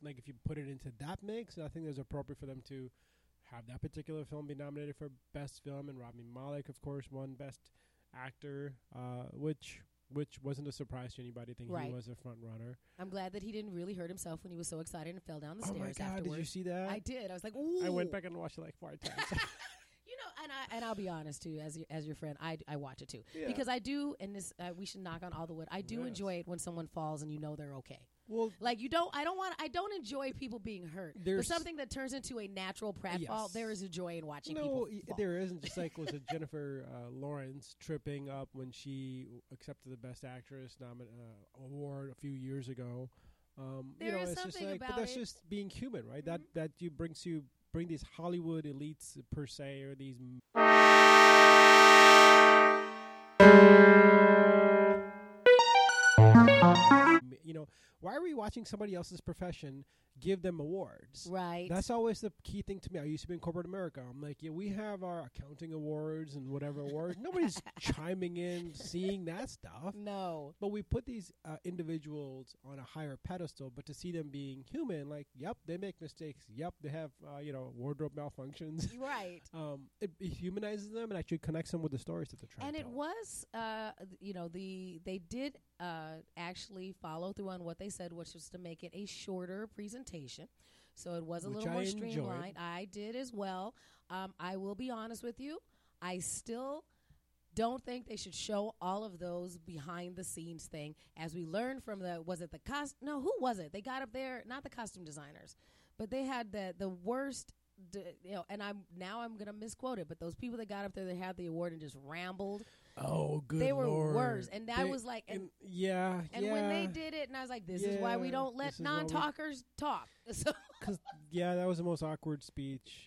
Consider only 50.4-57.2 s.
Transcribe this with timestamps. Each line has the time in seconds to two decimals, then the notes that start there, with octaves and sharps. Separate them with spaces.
50.57 A3 D#4 G4 D#5
53.40 G3 G#3
55.46 B4
55.59 A#5
55.75 G5
55.89 F#6
56.03 F#6
56.18 A2
56.35 A#3
56.48 C#5
56.62 F3
56.75 A#5
56.91 C#4
57.07 E4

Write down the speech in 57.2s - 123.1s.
you know, why are we watching somebody else's profession give them awards. Right. That's always the key thing to me. I used to be in corporate America. I'm like, yeah, we have our accounting awards and whatever awards. Nobody's chiming in, seeing that stuff. no. But we put these uh, individuals on a higher pedestal. But to see them being human, like, yep, they make mistakes. Yep, they have, uh, you know, wardrobe malfunctions. Right. um, it, it humanizes them and actually connects them with the stories that they're trying and it was uh you know the they did uh actually follow through on what they said which was to make it a shorter presentation. So it was a Which little I more enjoyed. streamlined i did as well. Um i will be honest with you. I still don't think they should show all of those behind the scenes thing. As we learned from the was it the cost no who was it? They got up there not the costume designers but they had the the worst d- you know and i'm now i'm gonna misquote it but those people that got up there they had the award and just rambled Oh, good They were Lord. worse, and that They- was like- and- yeah, and yeah. when they did it and i was like this is why we don't let why we- non-talkers talk so Cause, yeah, that was the most awkward speech.